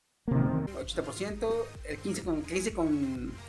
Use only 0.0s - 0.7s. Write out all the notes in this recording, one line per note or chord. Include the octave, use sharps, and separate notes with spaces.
C3 D#3 A#3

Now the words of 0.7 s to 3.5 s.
80%, el 15 con, 15 con,